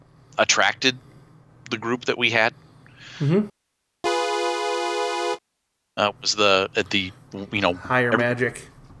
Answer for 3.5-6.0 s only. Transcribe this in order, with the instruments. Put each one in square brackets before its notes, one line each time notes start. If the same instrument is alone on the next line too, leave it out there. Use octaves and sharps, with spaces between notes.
[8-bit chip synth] F4 G#4 B4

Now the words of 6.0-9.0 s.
Uh, was the at the you know Higher every- magic.